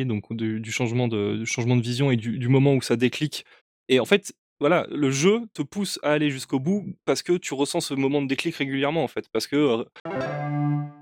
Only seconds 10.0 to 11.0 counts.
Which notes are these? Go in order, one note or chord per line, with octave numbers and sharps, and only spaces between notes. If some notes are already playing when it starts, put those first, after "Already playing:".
E3
G3
C3
E4
D3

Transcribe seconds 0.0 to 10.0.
donc du, changement de changement de vision et du, du moment où ça déclic. Et en fait, voilà, le jeu te pousse à aller jusqu'au bout parce que tu ressens ce moment de déclic régulièrement en fait, parce que euh,